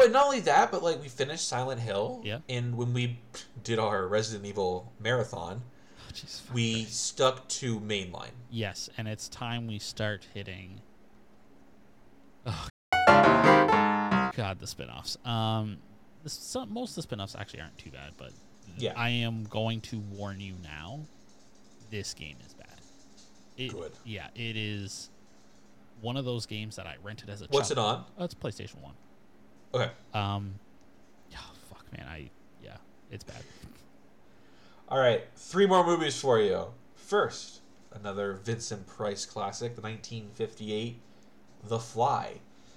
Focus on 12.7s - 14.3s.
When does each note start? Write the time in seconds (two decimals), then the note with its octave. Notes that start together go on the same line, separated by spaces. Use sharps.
12.92 F#5
13.07 G#2 C#3 F4 D5 A5 F6
13.23 D#2 C3 E4
13.44 D#3 G#3 C4 G4 F5 B5
13.68 G#2 A4
14.11 C2